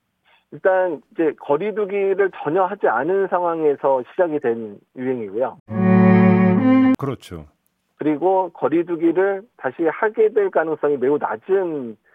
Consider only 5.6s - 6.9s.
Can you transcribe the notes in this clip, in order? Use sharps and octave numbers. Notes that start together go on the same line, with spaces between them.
A2 F#3
C4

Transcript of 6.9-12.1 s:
그렇죠. 그리고 거리두기를 다시 하게 될 가능성이 매우 낮은